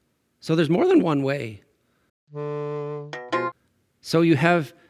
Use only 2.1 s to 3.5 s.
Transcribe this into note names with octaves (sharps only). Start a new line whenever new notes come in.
D3
B2
B2 F3 G#3 F4